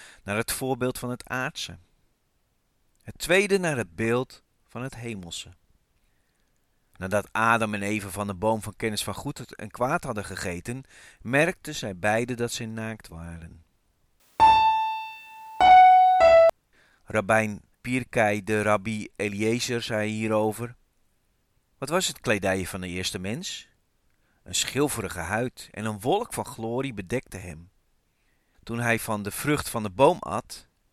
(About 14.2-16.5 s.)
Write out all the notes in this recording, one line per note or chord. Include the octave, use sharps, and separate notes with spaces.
A5
F#5
E5